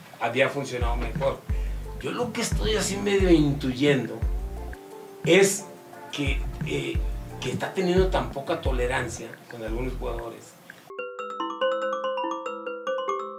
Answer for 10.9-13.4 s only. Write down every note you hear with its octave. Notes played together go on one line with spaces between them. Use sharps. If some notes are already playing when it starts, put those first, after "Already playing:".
Already playing: G4
B4
B4 E6
E6
E4 C6
D6
C5 C6
E6
C5 E6
D6
C5 C6
B5
E4
D6
B4 E6
B4
C5 D6
C6
G4 D6
E6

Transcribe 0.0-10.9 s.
había funcionado mejor. Yo lo que estoy así medio intuyendo es que, eh, que está teniendo tan poca tolerancia con algunos jugadores